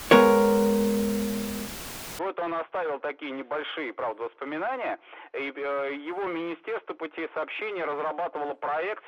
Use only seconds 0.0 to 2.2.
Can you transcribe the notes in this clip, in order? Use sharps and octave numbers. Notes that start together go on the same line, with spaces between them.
G#3 B3 A#4 C#5